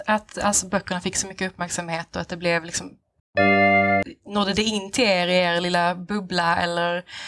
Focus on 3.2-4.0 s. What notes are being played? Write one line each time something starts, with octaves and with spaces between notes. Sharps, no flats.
G2 D5 F5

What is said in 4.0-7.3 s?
nådde det in till er i er lilla bubbla eller,